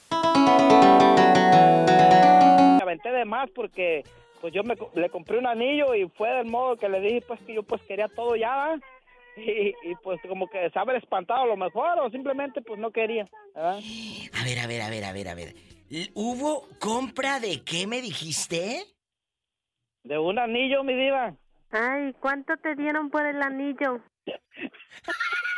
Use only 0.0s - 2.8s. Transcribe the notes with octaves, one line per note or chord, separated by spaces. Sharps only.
E4
E4
C#4
B3
B3
A3
G3
G3
F#3
F#3
E3
F#3
E3
F#3
D4
C#4
C#4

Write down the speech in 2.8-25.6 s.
aventé de más porque pues yo me, le compré un anillo y fue del modo que le dije pues que yo pues quería todo ya. y, y, pues como que se haber espantado a lo mejor o simplemente pues no quería. ¿verdad? A ver, a ver, a ver, a ver, a ver. ¿Hubo compra de qué me dijiste? De un anillo, mi diva. Ay, ¿cuánto te dieron por el anillo?